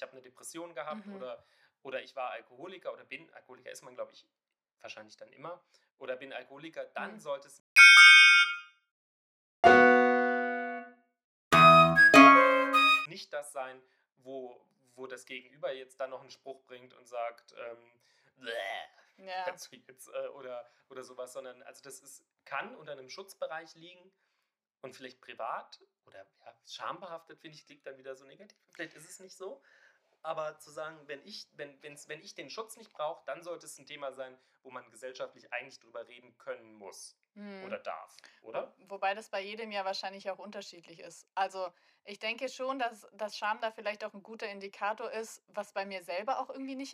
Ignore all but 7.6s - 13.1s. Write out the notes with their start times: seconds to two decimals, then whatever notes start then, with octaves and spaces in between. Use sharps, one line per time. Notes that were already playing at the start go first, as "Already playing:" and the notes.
7.76 F6 G6 C#7 D#7
7.97 D#6 F6 G6 C#7
9.64 B3 F#4 F5
11.52 E2 D#6
11.96 G#6
12.14 C#4 D#5 F5
12.35 C5
12.73 D#6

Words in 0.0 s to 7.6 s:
habe eine Depression gehabt mhm. oder, oder ich war Alkoholiker oder bin, Alkoholiker ist man, glaube ich, wahrscheinlich dann immer, oder bin Alkoholiker, dann mhm. sollte es